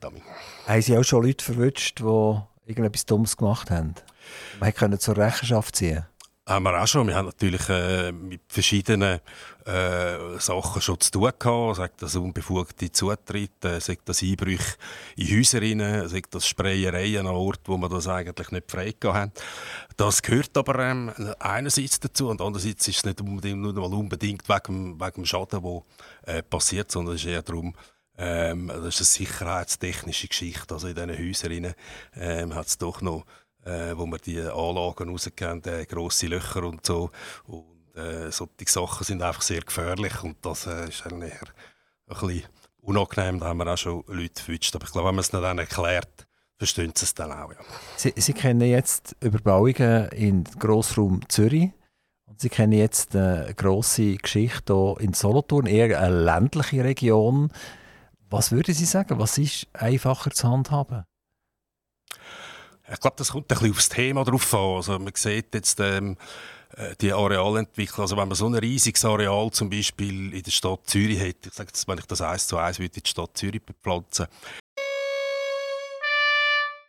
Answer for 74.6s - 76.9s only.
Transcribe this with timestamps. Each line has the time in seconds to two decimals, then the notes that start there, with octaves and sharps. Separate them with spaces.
74.78 C#5
76.03 D5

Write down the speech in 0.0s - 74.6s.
Haben Sie auch schon Leute verwünscht, die irgendetwas Dummes gemacht haben? Man konnte zur Rechenschaft ziehen. haben wir auch schon. Wir haben natürlich äh, mit verschiedenen äh, Sachen schon zu tun gehabt. Sagt das unbefugte Zutritt, äh, sagt das Einbrüche in Häuser rein, sagt das Sprayereien an Orten, wo wir das eigentlich nicht frei haben. Das gehört aber ähm, einerseits dazu und andererseits ist es nicht unbedingt, nur mal unbedingt wegen, wegen dem Schaden, der äh, passiert, sondern es ist eher darum, ähm, das ist eine sicherheitstechnische Geschichte. Also in diesen Häusern ähm, hat es doch noch äh, wo wir die Anlagen rausgeben, äh, grosse Löcher und so. Und äh, solche Sachen sind einfach sehr gefährlich und das äh, ist dann eher ein bisschen unangenehm. Da haben wir auch schon Leute gewünscht. Aber ich glaube, wenn man es nicht dann erklärt, verstehen sie es dann auch. Ja. Sie, Sie kennen jetzt Überbauungen in Grossraum Zürich. Und Sie kennen jetzt eine grosse Geschichte hier in Solothurn, eher eine ländliche Region. Was würden Sie sagen, was ist einfacher zu handhaben? Ich glaube, das kommt ein bisschen aufs Thema drauf an. Also man sieht jetzt ähm, äh, die Arealentwicklung. Also wenn man so ein riesiges Areal zum Beispiel in der Stadt Zürich hat, ich sage jetzt, wenn ich das eins zu eins würde in die Stadt Zürich bepflanzen,